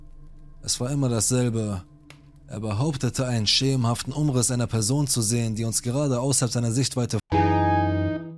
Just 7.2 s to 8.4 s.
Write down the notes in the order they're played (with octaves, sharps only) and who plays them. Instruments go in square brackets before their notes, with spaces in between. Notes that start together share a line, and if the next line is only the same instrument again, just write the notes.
[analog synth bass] F#2 [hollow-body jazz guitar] E3 G#4 [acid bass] D#4 [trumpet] G#5